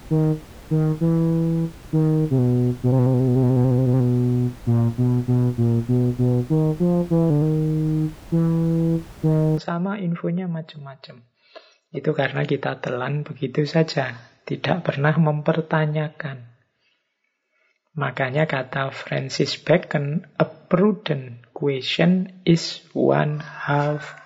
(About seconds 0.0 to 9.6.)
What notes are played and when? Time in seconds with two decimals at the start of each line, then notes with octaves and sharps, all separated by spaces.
0.11 D#3
0.71 D#3
1.01 E3
1.93 D#3
2.31 C3
2.38 B2
2.83 B2
2.92 C3
2.99 B2
3.06 C3
3.14 B2
3.20 C3
3.27 B2
3.35 C3
3.43 B2
3.50 C3
3.56 B2
3.64 C3
3.71 B2
3.78 C3
3.86 B2
3.94 C3
4.00 B2
4.67 A#2
4.98 B2
5.28 B2
5.58 A#2
5.88 B2
6.19 B2
6.50 D#3
6.80 F3
7.10 E3
7.30 D3
7.42 D#3
8.32 E3
9.23 D#3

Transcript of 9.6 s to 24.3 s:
sama infonya macam-macam. Itu karena kita telan begitu saja. tidak pernah mempertanyakan. Makanya kata Francis Bacon, a prudent question is one half